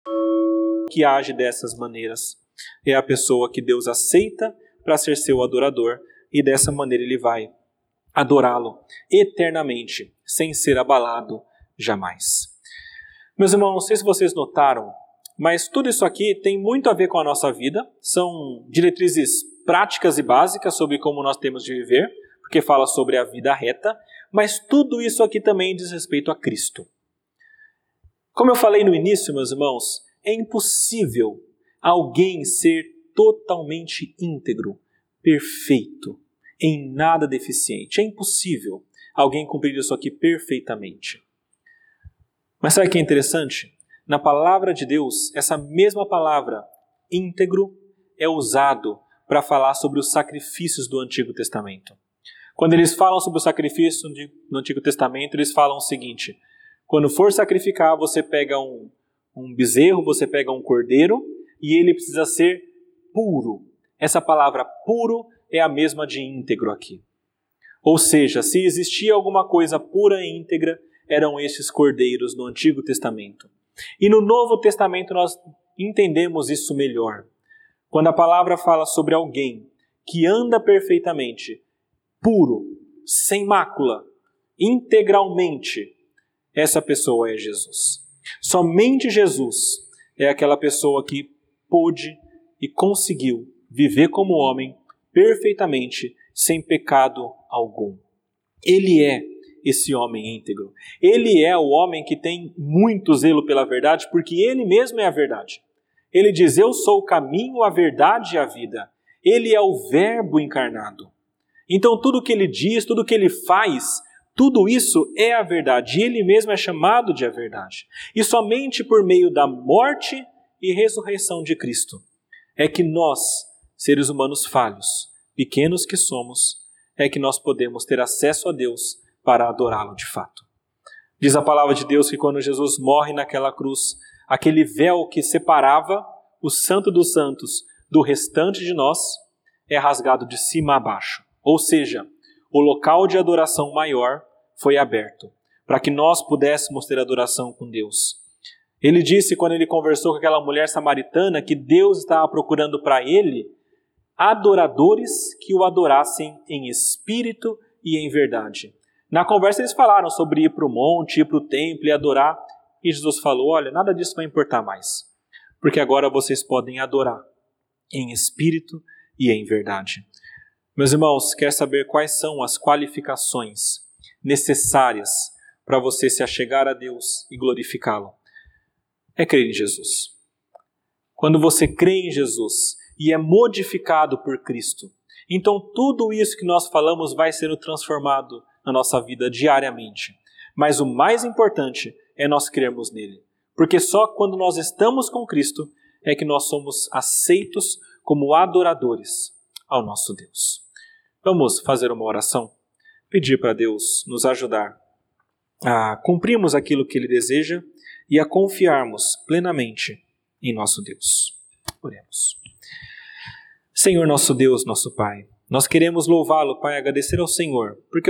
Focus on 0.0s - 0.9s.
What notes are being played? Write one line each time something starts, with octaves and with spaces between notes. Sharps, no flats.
E4 C#5 C#6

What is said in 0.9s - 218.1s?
que age dessas maneiras é a pessoa que Deus aceita para ser seu adorador, e dessa maneira ele vai adorá-lo eternamente, sem ser abalado jamais. Meus irmãos, não sei se vocês notaram, mas tudo isso aqui tem muito a ver com a nossa vida, são diretrizes práticas e básicas sobre como nós temos de viver, porque fala sobre a vida reta, mas tudo isso aqui também diz respeito a Cristo. Como eu falei no início, meus irmãos, é impossível alguém ser totalmente íntegro, perfeito, em nada deficiente. É impossível alguém cumprir isso aqui perfeitamente. Mas sabe o que é interessante? Na palavra de Deus, essa mesma palavra, íntegro, é usado para falar sobre os sacrifícios do Antigo Testamento. Quando eles falam sobre o sacrifício no Antigo Testamento, eles falam o seguinte: quando for sacrificar, você pega um, um bezerro, você pega um cordeiro, e ele precisa ser puro. Essa palavra puro é a mesma de íntegro aqui. Ou seja, se existia alguma coisa pura e íntegra, eram estes cordeiros no Antigo Testamento. E no Novo Testamento nós entendemos isso melhor. Quando a palavra fala sobre alguém que anda perfeitamente, puro, sem mácula, integralmente, essa pessoa é Jesus. Somente Jesus é aquela pessoa que pôde e conseguiu viver como homem perfeitamente, sem pecado algum. Ele é esse homem íntegro. Ele é o homem que tem muito zelo pela verdade, porque ele mesmo é a verdade. Ele diz: Eu sou o caminho, a verdade e a vida. Ele é o Verbo encarnado. Então, tudo que ele diz, tudo que ele faz, tudo isso é a verdade. Ele mesmo é chamado de a verdade. E somente por meio da morte e ressurreição de Cristo é que nós, seres humanos falhos, pequenos que somos, é que nós podemos ter acesso a Deus para adorá-lo de fato. Diz a palavra de Deus que quando Jesus morre naquela cruz, aquele véu que separava o Santo dos Santos do restante de nós é rasgado de cima a baixo. Ou seja, o local de adoração maior foi aberto para que nós pudéssemos ter adoração com Deus. Ele disse quando ele conversou com aquela mulher samaritana que Deus estava procurando para ele adoradores que o adorassem em espírito e em verdade. Na conversa eles falaram sobre ir para o monte, ir para o templo e adorar. E Jesus falou: Olha, nada disso vai importar mais, porque agora vocês podem adorar em espírito e em verdade. Meus irmãos, quer saber quais são as qualificações necessárias para você se achegar a Deus e glorificá-lo? É crer em Jesus. Quando você crê em Jesus e é modificado por Cristo, então tudo isso que nós falamos vai sendo transformado na nossa vida diariamente. Mas o mais importante é nós crermos nele. Porque só quando nós estamos com Cristo é que nós somos aceitos como adoradores ao nosso Deus. Vamos fazer uma oração? Pedir para Deus nos ajudar a cumprirmos aquilo que Ele deseja e a confiarmos plenamente em nosso Deus. Oremos. Senhor nosso Deus, nosso Pai, nós queremos louvá-lo, Pai, agradecer ao Senhor, porque